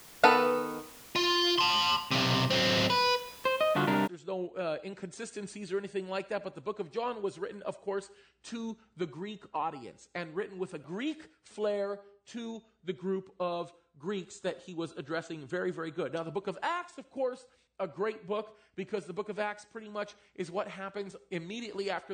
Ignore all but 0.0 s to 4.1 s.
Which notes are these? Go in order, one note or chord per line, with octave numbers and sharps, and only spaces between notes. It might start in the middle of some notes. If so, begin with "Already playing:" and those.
D#3 B3 A4 B4
F4
A5 C6
B1 C3
F#3 C4
B4
C5
D#5
G2 D3 F4 F#4
C3 G3 D4 A#4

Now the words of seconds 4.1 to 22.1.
There's no uh, inconsistencies or anything like that. But the book of John was written, of course, to the Greek audience and written with a Greek flair to the group of Greeks that he was addressing very, very good. Now, the book of Acts, of course, a great book because the book of Acts pretty much is what happens immediately after